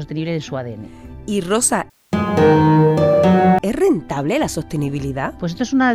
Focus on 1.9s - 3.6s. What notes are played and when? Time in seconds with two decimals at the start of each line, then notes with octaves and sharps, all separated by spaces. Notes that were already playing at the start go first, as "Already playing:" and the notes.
2.13 G#3
2.37 D#3
2.97 D5
3.23 F#3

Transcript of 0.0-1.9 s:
sostenibles en su ADN. Y Rosa,